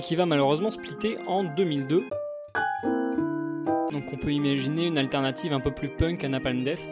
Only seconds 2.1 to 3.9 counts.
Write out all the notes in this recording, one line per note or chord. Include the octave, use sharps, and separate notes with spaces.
D5
G5 G#5 F#6 G#6
A#3 C4 E4
D3 E4
E4 B4 D#5 G5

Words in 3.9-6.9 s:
Donc on peut imaginer une alternative un peu plus punk à Napalm Death.